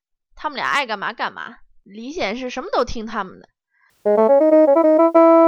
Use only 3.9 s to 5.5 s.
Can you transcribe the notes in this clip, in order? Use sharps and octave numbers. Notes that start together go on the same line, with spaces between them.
G#3
A3
C#4
D#4
D#4
C#4
E4
D#4
E4
E4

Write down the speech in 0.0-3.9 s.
他们俩爱干嘛干嘛。李显是什么都听他们的，